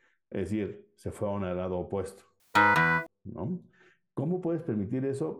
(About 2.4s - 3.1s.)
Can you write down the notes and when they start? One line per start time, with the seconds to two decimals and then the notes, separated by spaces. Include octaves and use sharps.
2.55 G#2 B4
2.76 E2 B4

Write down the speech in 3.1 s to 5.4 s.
¿no? ¿Cómo puedes permitir eso?